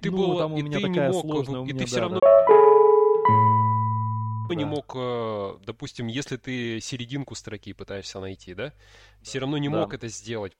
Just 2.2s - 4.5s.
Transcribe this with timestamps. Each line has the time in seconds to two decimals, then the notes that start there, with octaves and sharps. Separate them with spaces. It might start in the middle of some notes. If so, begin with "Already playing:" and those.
2.22 C#5 E5
2.47 G#4 A4 B5
3.25 A2 B5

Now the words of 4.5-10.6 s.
да, не да. мог, допустим, если ты серединку строки пытаешься найти, да, да все равно не да. мог это сделать.